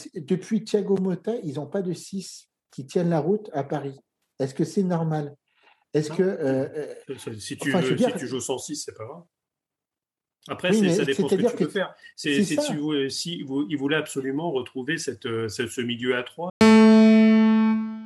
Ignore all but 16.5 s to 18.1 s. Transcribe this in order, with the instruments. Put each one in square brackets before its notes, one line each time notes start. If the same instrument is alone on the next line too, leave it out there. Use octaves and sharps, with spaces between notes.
[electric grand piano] A3